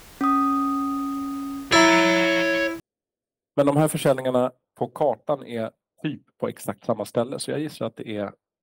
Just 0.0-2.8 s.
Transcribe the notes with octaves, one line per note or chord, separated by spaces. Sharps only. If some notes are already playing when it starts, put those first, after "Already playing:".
C#4 D#6
E4 C#5 A#5 A6